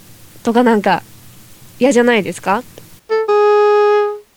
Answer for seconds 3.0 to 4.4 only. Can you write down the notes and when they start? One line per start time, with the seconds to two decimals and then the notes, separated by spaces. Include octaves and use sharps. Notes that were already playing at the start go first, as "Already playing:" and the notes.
3.10 A4
3.29 G#4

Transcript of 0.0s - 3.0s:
とかなんか嫌じゃないですか？